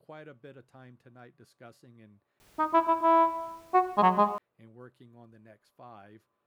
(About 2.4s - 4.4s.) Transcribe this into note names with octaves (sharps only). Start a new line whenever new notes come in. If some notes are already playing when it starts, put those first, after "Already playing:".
D#4
E4
E4
E4
F#4
G#3
F#3
G#3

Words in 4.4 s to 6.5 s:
and working on the next five.